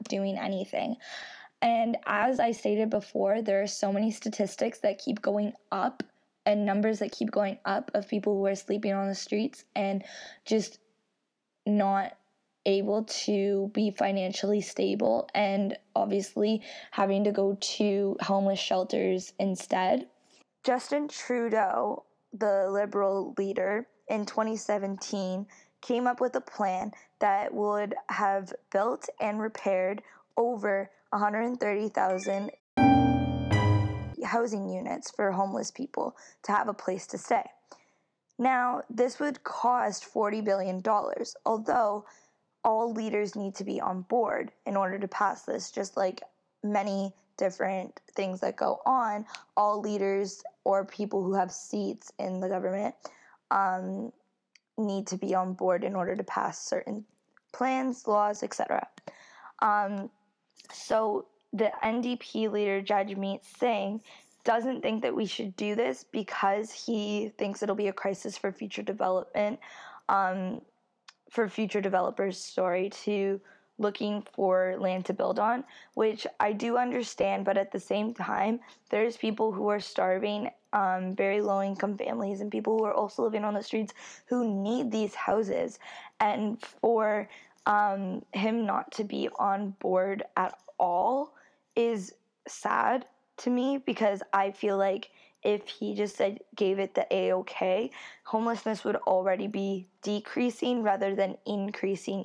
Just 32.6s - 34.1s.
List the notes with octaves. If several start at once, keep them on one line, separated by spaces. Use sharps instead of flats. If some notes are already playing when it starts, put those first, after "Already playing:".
E1 B3 C#4 D4 G5
G#2 B5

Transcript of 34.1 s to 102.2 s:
housing units for homeless people to have a place to stay. Now, this would cost $40 billion, although all leaders need to be on board in order to pass this, just like many different things that go on. All leaders or people who have seats in the government um, need to be on board in order to pass certain plans, laws, etc. Um, so the NDP leader, Judge Jagmeet Singh, doesn't think that we should do this because he thinks it'll be a crisis for future development, um, for future developers, sorry, to looking for land to build on, which I do understand, but at the same time, there's people who are starving, um, very low income families, and people who are also living on the streets who need these houses. And for um, him not to be on board at all is sad to me because I feel like if he just said gave it the a okay, homelessness would already be decreasing rather than increasing